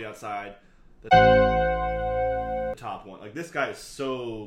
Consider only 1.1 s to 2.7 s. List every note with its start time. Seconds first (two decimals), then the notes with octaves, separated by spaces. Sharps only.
1.11 A1 C5 F#5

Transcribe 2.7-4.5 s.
top one. Like this guy is so